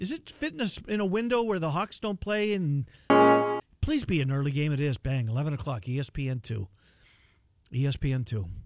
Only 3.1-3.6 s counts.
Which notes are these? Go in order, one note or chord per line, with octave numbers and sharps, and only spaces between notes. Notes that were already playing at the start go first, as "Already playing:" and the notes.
Already playing: A#2 G#3 C#4